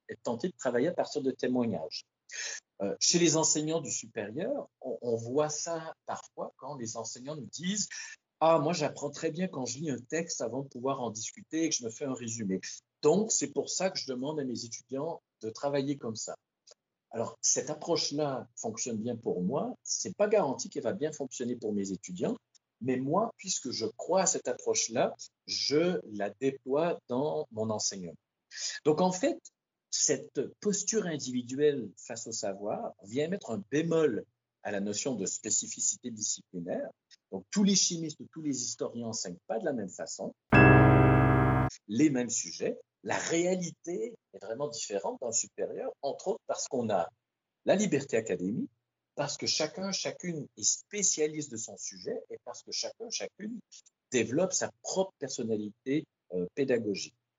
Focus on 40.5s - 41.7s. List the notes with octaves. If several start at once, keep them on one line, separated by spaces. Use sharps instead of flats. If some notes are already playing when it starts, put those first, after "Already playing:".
C2 G#2 G3 G#6 E7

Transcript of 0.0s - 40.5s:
tentées de travailler à partir de témoignages. Euh, chez les enseignants du supérieur, on, voit ça parfois quand les enseignants nous disent Ah, moi j'apprends très bien quand je lis un texte avant de pouvoir en discuter et que je me fais un résumé. Donc, c'est pour ça que je demande à mes étudiants de travailler comme ça. Alors, cette approche-là fonctionne bien pour moi. Ce n'est pas garanti qu'elle va bien fonctionner pour mes étudiants, mais moi, puisque je crois à cette approche-là, je la déploie dans mon enseignement. Donc, en fait, cette posture individuelle face au savoir vient mettre un bémol à la notion de spécificité disciplinaire. Donc, tous les chimistes, tous les historiens n'enseignent pas de la même façon,